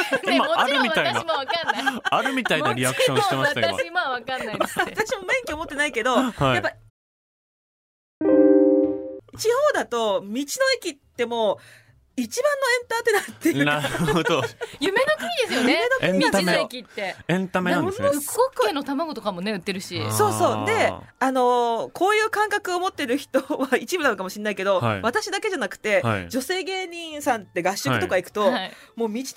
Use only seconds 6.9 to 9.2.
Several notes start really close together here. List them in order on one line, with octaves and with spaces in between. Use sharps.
D#4 G4 C5 D4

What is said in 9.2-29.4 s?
地方だと道の駅ってもう、一番のエンターテイナーっていうなるほど。夢の国ですよね。道のエンタメ。駅って。エンタメなんですねな。るコッケの卵とかもね、売ってるし。そうそう。であのーこういう感覚を持ってる人は一部なのかもしれないけど、はい私だけじゃなくて、はい女性芸人さんって合宿とか行くと、はいもう道の